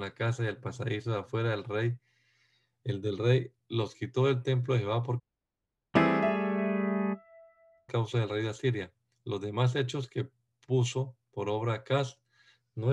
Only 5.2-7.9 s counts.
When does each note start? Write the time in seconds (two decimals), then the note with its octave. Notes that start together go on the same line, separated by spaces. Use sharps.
5.95 E3 G3 A3 C4 E4 G#4
6.22 E5